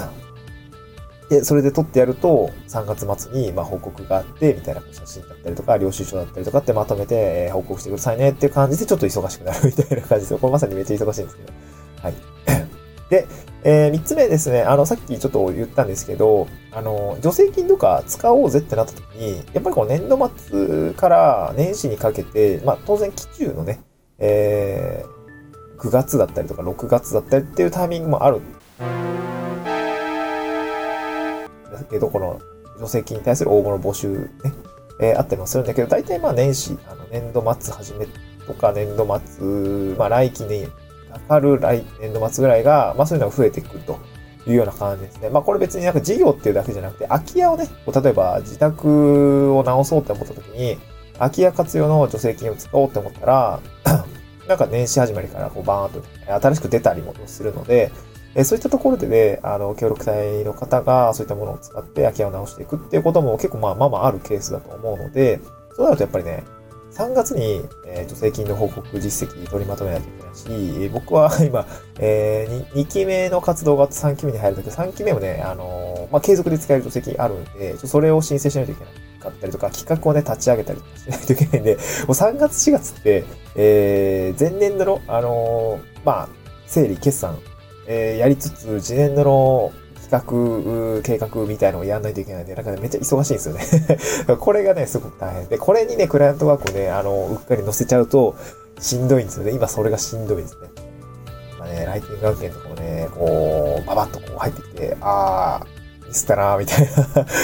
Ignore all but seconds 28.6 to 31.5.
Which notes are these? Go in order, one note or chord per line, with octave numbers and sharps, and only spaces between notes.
B2 F3
D#4 A4 E5 G5 G#5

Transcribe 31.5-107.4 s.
だけど、この助成金に対する応募の募集ね、えー、あったりもするんだけど、大体まあ年始、あの年度末始めとか年度末、まあ来期にかかる来年度末ぐらいが、まあそういうのが増えてくると。いうような感じですね。まあこれ別になんか事業っていうだけじゃなくて、空き家をね、例えば自宅を直そうって思った時に、空き家活用の助成金を使おうって思ったら、なんか年始始まりからこうバーンと新しく出たりもするので、えそういったところでね、あの、協力隊の方がそういったものを使って空き家を直していくっていうことも結構まあまあまああるケースだと思うので、そうなるとやっぱりね、3月に、えー、助成金の報告実績取りまとめないといけないし、僕は 今、えー、2, 2期目の活動があって3期目に入るんだけど、3期目もね、あのー、まあ、継続で使える助成金あるんで、それを申請しないといけないかったりとか、企画をね、立ち上げたりしないといけないんで、 もう 3月4月って、えー、前年度の、あのー、まあ、整理、決算、えー、やりつつ、次年度の企画、計画みたいなのをやんないといけないんで、なんかね、めっちゃ忙しいんですよね これがね、すごく大変。で、これにね、クライアントワークをね、あの、うっかり載せちゃうと、しんどいんですよね。今それがしんどいですね。まあね、ライティング案件とかもね、こう、ババッとこう入ってきて、あー、ミスったなみたいな